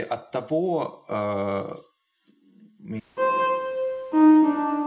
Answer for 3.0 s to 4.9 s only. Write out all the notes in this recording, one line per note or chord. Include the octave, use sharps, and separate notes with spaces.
C5
D#4
D4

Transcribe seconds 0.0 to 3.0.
от того, э, я